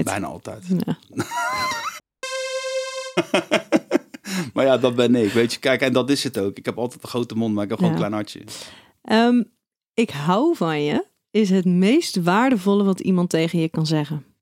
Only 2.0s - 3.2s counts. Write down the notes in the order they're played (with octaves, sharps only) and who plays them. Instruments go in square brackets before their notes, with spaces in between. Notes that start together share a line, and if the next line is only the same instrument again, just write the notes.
[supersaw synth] C5